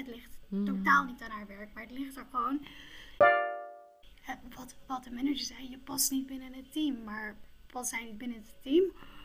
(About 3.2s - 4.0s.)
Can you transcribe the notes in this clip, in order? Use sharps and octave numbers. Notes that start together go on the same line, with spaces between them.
D5 F5